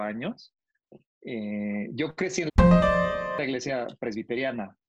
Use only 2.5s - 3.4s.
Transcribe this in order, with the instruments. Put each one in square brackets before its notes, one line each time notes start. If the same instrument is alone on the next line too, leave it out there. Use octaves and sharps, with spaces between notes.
[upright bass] F3 [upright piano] C5
[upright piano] D#5
D5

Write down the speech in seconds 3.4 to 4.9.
la iglesia presbiteriana